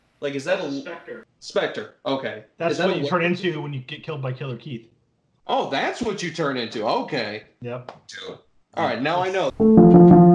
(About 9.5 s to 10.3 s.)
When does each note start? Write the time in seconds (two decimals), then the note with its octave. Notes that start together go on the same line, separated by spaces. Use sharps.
9.60 A3
9.77 F3
9.94 F3
10.11 F3